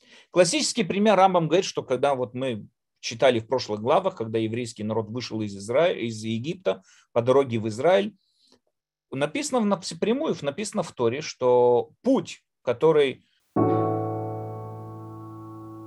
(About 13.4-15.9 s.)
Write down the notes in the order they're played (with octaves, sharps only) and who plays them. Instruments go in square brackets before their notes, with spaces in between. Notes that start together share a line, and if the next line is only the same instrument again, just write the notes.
[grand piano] A2 E3 A3 D4 F#4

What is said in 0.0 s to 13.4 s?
Классический пример Рамбам говорит, что когда вот мы читали в прошлых главах, когда еврейский народ вышел из, Израиля, из Египта по дороге в Израиль, написано напрямую, написано в Торе, что путь, который